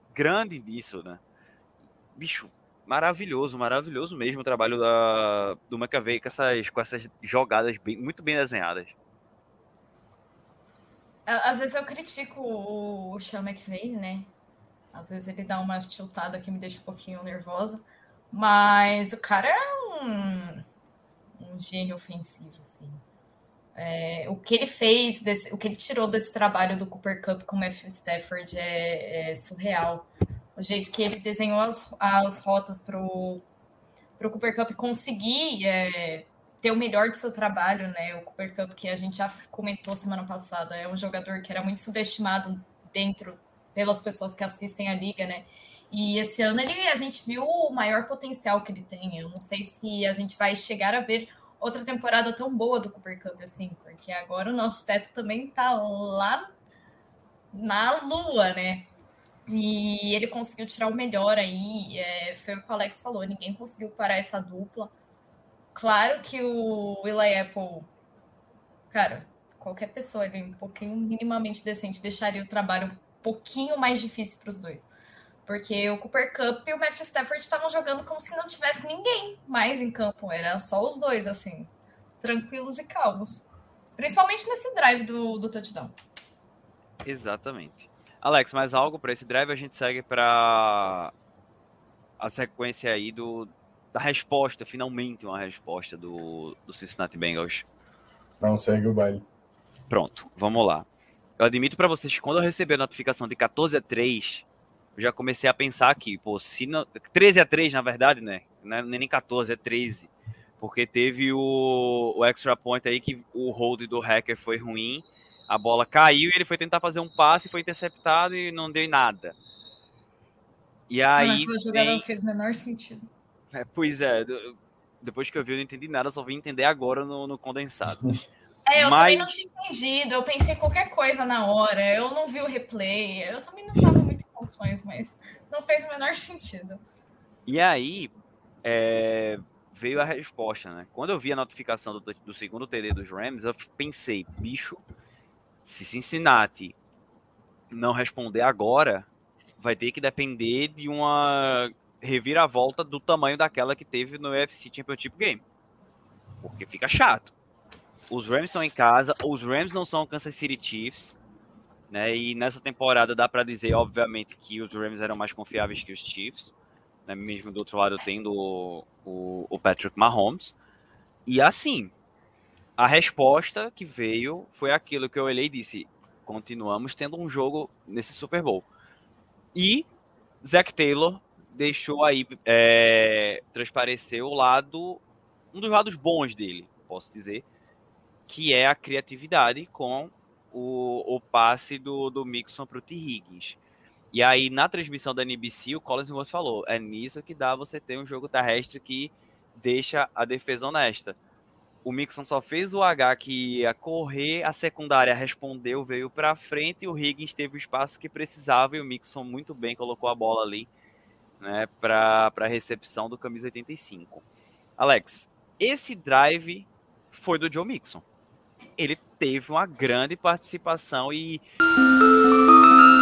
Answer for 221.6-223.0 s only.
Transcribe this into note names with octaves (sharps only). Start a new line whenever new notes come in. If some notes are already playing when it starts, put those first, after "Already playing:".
Already playing: E4 F6
C4
A4 E6
E6
C4
D6
E4 D#6
E6
C4
F6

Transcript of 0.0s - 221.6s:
grande disso, né? Bicho, maravilhoso, maravilhoso mesmo o trabalho da, do McAvey com essas, com essas jogadas bem, muito bem desenhadas. Às vezes eu critico o Sean McVay, né? Às vezes ele dá uma tiltada que me deixa um pouquinho nervosa. Mas o cara é um, um gênio ofensivo, assim. É, o que ele fez, desse, o que ele tirou desse trabalho do Cooper Cup com o Matthew Stafford é, é surreal. O jeito que ele desenhou as, as rotas para o Cooper Cup conseguir é, ter o melhor do seu trabalho, né? O Cooper Cup, que a gente já comentou semana passada, é um jogador que era muito subestimado dentro pelas pessoas que assistem a liga, né? E esse ano ele, a gente viu o maior potencial que ele tem. Eu não sei se a gente vai chegar a ver outra temporada tão boa do Cooper Cup assim, porque agora o nosso teto também tá lá na lua, né? E ele conseguiu tirar o melhor aí. É, foi o que o Alex falou: ninguém conseguiu parar essa dupla. Claro que o Eli Apple, cara, qualquer pessoa ali um pouquinho minimamente decente deixaria o trabalho um pouquinho mais difícil para os dois. Porque o Cooper Cup e o Matthew Stafford estavam jogando como se não tivesse ninguém mais em campo. Era só os dois, assim, tranquilos e calmos. Principalmente nesse drive do, do touchdown. Exatamente. Alex, mais algo para esse drive? A gente segue para a sequência aí do, da resposta, finalmente uma resposta do, do Cincinnati Bengals. Não, segue o baile. Pronto, vamos lá. Eu admito para vocês que quando eu recebi a notificação de 14 a 3, eu já comecei a pensar aqui, pô, se não, 13 a 3 na verdade, né? Não é nem 14, é 13. Porque teve o, o extra point aí que o hold do hacker foi ruim, a bola caiu e ele foi tentar fazer um passe, foi interceptado e não deu em nada. E aí. a jogada não fez o menor sentido. É, pois é, depois que eu vi, eu não entendi nada, só vim entender agora no, no condensado. É, eu Mas... também não tinha entendido, eu pensei qualquer coisa na hora, eu não vi o replay, eu também não tava muito em condições, mas não fez o menor sentido. E aí, é, veio a resposta, né? Quando eu vi a notificação do, do segundo TD dos Rams, eu pensei, bicho, se Cincinnati não responder agora, vai ter que depender de uma reviravolta do tamanho daquela que teve no UFC Championship Game. Porque fica chato. Os Rams estão em casa, os Rams não são Kansas City Chiefs, né? E nessa temporada dá para dizer, obviamente, que os Rams eram mais confiáveis que os Chiefs, né? Mesmo do outro lado tendo o, o, o Patrick Mahomes. E assim, a resposta que veio foi aquilo que eu olhei e disse: continuamos tendo um jogo nesse Super Bowl. E Zach Taylor deixou aí é, transparecer o lado, um dos lados bons dele, posso dizer, que é a criatividade com o, o passe do, do Mixon para o T. Higgins. E aí, na transmissão da NBC, o Collins Moore falou: é nisso que dá você ter um jogo terrestre que deixa a defesa honesta. O Mixon só fez o H que ia correr, a secundária respondeu, veio para frente, e o Higgins teve o espaço que precisava e o Mixon muito bem colocou a bola ali né, para a recepção do camisa 85. Alex, esse drive foi do Joe Mixon. Ele teve uma grande participação e